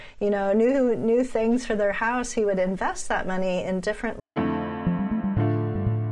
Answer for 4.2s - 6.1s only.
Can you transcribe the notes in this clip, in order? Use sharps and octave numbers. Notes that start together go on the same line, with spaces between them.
F2 D3 A3 E4
F3
G3
A3
G3
A2 D3 F3 A3
G2
A2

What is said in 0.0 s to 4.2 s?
you know new new things for their house, he would invest that money in different